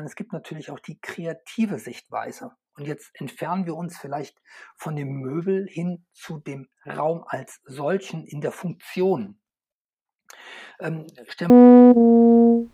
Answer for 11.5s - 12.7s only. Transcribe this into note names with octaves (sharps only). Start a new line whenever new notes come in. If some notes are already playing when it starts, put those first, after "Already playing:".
Already playing: B3
A#3